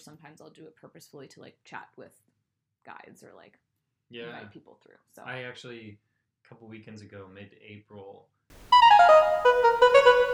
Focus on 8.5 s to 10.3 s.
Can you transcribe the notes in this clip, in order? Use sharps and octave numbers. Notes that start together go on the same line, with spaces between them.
B5
A#5
G#5
F5
D#5
B4
A#4
B4
C#5
B4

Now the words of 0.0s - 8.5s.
sometimes I'll do it purposefully to like chat with guides or like Yeah. invite people through. So I actually, a couple weekends ago, mid-April,